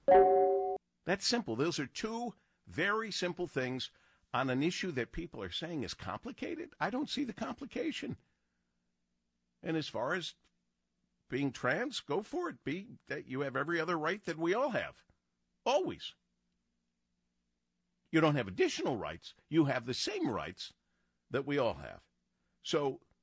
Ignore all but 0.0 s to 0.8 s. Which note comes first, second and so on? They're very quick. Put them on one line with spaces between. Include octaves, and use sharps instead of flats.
C#5 F#5 G4